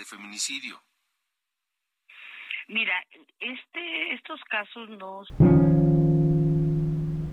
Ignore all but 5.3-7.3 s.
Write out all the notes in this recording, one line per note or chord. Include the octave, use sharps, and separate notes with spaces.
D#3 F3 C4 C#4